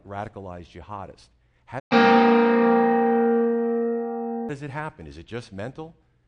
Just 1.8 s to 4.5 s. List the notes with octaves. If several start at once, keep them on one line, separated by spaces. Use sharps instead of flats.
A#3 C4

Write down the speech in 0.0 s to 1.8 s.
radicalized jihadist? How